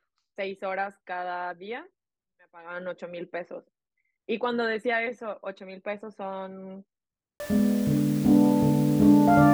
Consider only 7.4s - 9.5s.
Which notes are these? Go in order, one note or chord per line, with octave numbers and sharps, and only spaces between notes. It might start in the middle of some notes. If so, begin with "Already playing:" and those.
Already playing: D5
G#3 B3
D3
G#3 B3 D4
D3
G#3 D4
F5
D3 D5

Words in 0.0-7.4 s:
seis horas cada día. Me pagaban 8 mil pesos. Y cuando decía eso, 8 mil pesos son